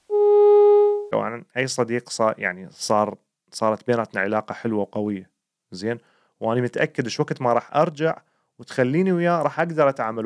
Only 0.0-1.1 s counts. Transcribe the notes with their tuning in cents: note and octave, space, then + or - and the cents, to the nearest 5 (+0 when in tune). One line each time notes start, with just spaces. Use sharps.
G#4 -10